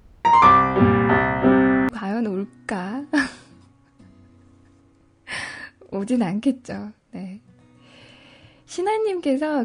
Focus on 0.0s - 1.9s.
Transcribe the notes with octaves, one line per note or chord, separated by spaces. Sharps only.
A#5
C6
C2 D6
A#2 G3
C2
C3 G3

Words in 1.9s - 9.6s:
과연 올까? 오진 않겠죠. 네. 신하님께서